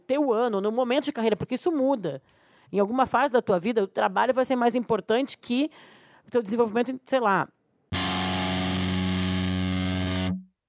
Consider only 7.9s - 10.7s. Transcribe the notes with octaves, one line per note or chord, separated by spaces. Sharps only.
F#2 F4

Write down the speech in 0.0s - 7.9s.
teu ano, no momento de carreira, porque isso muda. Em alguma fase da tua vida, o trabalho vai ser mais importante que o teu desenvolvimento, sei lá,